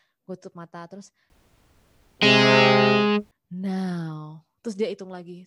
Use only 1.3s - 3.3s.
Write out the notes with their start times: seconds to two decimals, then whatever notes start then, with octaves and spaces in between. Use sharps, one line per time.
2.23 C3 G#3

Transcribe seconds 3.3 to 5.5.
now. Terus dia hitung lagi.